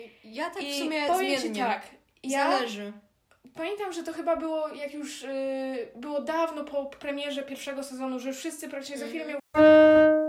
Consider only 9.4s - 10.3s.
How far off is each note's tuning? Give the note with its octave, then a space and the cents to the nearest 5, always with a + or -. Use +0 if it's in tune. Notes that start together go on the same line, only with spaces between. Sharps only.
D#4 -10